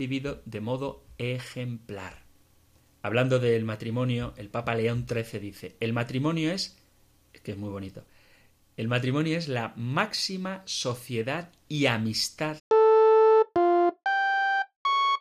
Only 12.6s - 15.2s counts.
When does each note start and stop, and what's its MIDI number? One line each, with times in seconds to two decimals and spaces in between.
12.71 13.42 69
13.56 13.89 65
14.06 14.62 79
14.85 15.15 85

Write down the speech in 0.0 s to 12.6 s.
vivido de modo ejemplar. Hablando del matrimonio, el Papa León XIII dice, el matrimonio es, que es muy bonito, el matrimonio es la máxima sociedad y amistad